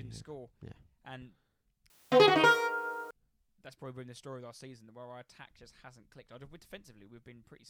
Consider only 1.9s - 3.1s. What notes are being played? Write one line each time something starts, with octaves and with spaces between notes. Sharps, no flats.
B3
G#4
F#4
D#4
A#4